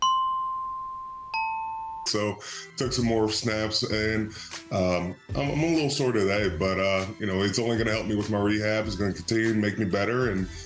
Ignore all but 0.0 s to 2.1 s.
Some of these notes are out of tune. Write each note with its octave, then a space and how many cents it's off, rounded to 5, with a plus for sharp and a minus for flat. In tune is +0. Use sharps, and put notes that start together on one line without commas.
C6 +0
A5 +20